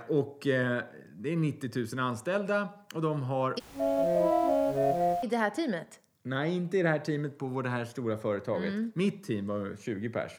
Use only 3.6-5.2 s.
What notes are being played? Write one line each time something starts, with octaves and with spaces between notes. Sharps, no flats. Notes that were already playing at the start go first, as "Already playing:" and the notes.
C#4
E5
F3 E5
E4 D#5
F5
C#4
D#5
C#3
E5
F5
F3
F5